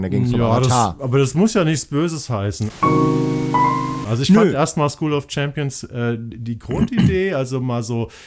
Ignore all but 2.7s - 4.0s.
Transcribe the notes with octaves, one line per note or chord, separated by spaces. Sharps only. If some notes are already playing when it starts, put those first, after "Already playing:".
C#2 C3 D#3 F#3 C#6
B5
C6